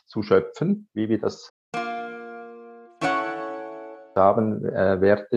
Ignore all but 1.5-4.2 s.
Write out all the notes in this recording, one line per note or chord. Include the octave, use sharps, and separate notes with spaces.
A#3 F4
C#4 E4 A4 C#5 D#5 F#5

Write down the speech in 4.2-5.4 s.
haben, äh, Werte